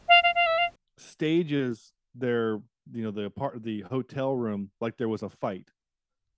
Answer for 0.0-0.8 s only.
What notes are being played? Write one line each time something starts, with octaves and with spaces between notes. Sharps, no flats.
F5
F5
F5
E5
F5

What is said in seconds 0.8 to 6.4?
stages their you know the apart the hotel room like there was a fight.